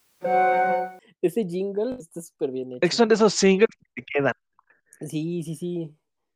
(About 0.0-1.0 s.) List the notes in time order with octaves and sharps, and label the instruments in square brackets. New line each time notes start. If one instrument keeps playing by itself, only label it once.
[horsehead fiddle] F#3 F#5 [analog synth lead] C5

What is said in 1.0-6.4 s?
Ese jingle está súper bien hecho. Es que son de esos singles que te quedan. Sí, sí, sí.